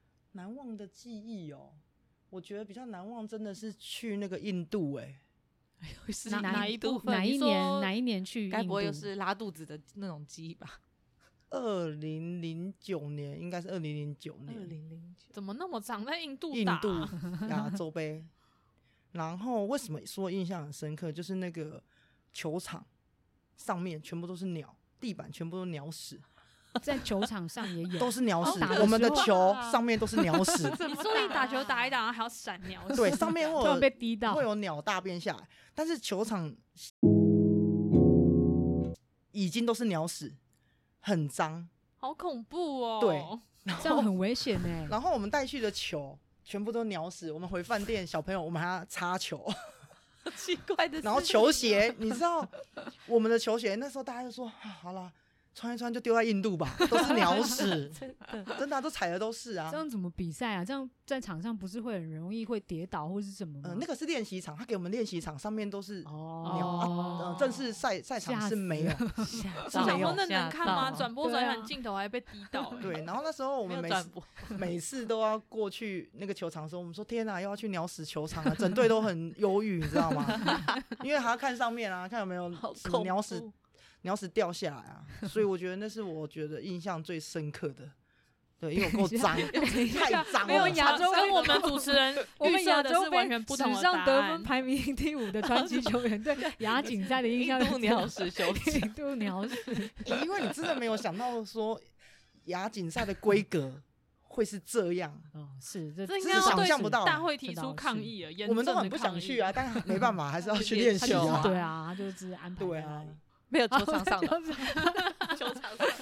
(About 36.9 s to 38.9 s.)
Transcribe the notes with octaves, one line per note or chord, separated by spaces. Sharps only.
G#2 E3 G#3
E2 C#3 F3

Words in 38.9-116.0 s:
已经都是鸟屎，很脏。好恐怖哦！对这样很危险呢。然后我们带去的球全部都鸟屎，我们回饭店，小朋友我们还要擦球，奇怪的，然后球鞋，你知道我们的球鞋那时候大家就说、啊、好了。穿一穿就丢在印度吧， 都是鸟屎， 真的真的啊、都踩的都是啊这。样怎么比赛啊？这样在场上不是会很容易会跌倒或是什么吗？嗯、那个是练习场，他给我们练习场上面都是鸟哦啊，嗯，正式赛赛场是没有。吓我到想说那能看吗？转播转转镜头还被滴倒、欸，对，然后那时候我们每次，每次都要过去那个球场的时候，我们说天哪，又要去鸟屎球场了，整队都很忧郁，你知道吗？因为还要看上面啊，看有没有什么鸟屎怖。鸟屎掉下来啊，所以我觉得那是我觉得印象最深刻的。对，因为我够脏，太脏了。没有亚洲跟我们主持人 我们亚洲是完全不同的史上得分排名第五的传奇球员， 对亚锦赛的印象印度鸟屎球场印度鸟屎，因为你真的没有想到说亚锦赛的规格会是这样，哦，是这这应该想象不到大会提出抗议了，我们都很不想去啊，但没办法，还是要去练他习啊。就是对啊，就是安排对啊没有球场上的，就 是球场上。